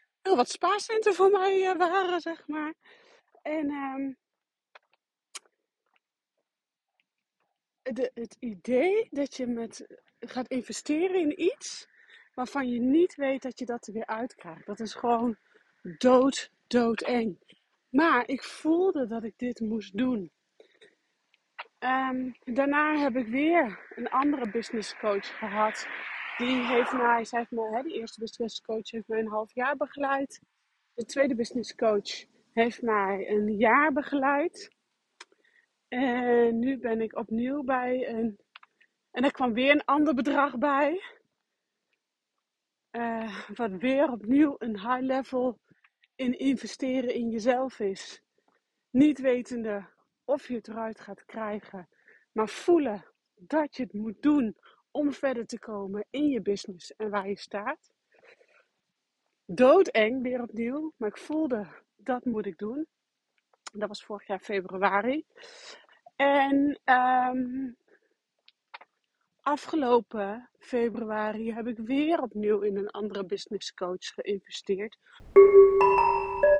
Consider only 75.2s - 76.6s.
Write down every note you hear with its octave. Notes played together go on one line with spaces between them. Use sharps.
G4
B5
A#5
D5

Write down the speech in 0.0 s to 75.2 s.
heel wat spaarcenten voor mij waren, zeg maar. En um, de, het idee dat je met gaat investeren in iets waarvan je niet weet dat je dat er weer uitkrijgt. Dat is gewoon dood, dood eng. Maar ik voelde dat ik dit moest doen. Um, daarna heb ik weer een andere business coach gehad. Die heeft mij, zij heeft mij, die eerste business coach heeft mij een half jaar begeleid. De tweede business coach heeft mij een jaar begeleid. En nu ben ik opnieuw bij een en er kwam weer een ander bedrag bij. Uh, wat weer opnieuw een high level in investeren in jezelf is. Niet wetende of je het eruit gaat krijgen, maar voelen dat je het moet doen om verder te komen in je business en waar je staat. Doodeng weer opnieuw, maar ik voelde dat moet ik doen. Dat was vorig jaar februari. En um, afgelopen februari heb ik weer opnieuw in een andere business coach geïnvesteerd.